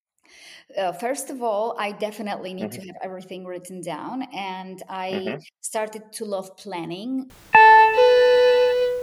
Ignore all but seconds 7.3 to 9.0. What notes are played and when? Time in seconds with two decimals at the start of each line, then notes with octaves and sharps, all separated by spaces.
7.55 A4 A5
7.95 B4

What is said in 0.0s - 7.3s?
Uh, first of all, I definitely need mm-hmm. to have everything written down. And I mm-hmm. started to love planning.